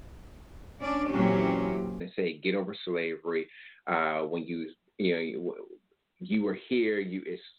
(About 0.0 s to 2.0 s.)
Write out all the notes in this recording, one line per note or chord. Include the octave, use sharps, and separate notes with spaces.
C#4 D4 D5
A#2 E3 F#3 C4 C#4 G4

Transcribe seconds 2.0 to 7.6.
to say get over slavery uh, when you you know you, you were here you it's